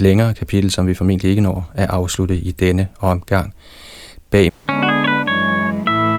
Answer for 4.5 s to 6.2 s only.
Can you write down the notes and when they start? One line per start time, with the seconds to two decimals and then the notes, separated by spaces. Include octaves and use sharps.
4.68 D3 G#3 B3 C#4 D4
4.83 F#4
4.88 G#4
5.04 C#5
5.07 B4
5.27 F#2 E3 G#3 C#5
5.87 A2 E3 A3 E4 E5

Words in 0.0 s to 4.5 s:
længere kapitel, som vi formentlig ikke når at afslutte i denne omgang. Bag